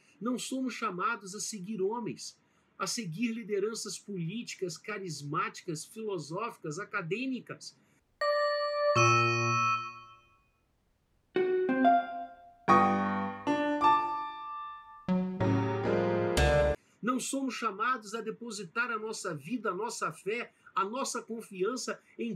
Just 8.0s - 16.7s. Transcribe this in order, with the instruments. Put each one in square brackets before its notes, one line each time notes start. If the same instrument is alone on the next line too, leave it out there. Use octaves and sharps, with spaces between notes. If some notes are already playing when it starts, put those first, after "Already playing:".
[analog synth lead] D5 [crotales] A#6
[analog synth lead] A#2 [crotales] C#6 E6 D#7
[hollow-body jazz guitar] F#4
C4
F5
[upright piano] G2 B3 G5 C#6 D#6 A#6
D4
A5 D6
[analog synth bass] F#3
[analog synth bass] A2 [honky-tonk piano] C#3 F#3 [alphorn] G4
[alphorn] F3 [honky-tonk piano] G3 G#3 A#3
[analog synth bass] C#2 [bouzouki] D3